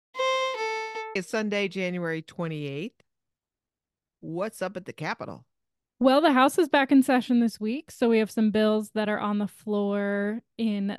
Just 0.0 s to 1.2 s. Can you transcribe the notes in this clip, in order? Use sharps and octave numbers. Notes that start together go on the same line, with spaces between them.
C5
A4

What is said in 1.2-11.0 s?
is Sunday, January 28th. What's up at the Capitol? Well, the House is back in session this week, so we have some bills that are on the floor in